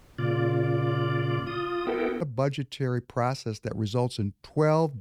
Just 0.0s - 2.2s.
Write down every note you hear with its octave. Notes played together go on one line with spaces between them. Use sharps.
A#2 C#3 F4 D5
F4 D#6
B3 E4 F#4 A4 A#4 G5